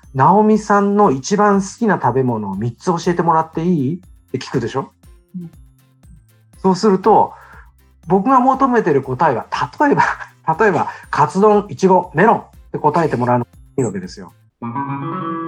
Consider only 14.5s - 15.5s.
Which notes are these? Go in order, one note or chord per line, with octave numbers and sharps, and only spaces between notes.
A#2
C#3
C#3
E3
F#3
E3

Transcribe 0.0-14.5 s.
直美さんの一番好きな食べ物を3つ教えてもらっていい？って聞くでしょ、うん、そうすると、僕が求めてる答えは、例えば、例えば、カツ丼、いちご、メロンって答えてもらうのがいいわけですよ。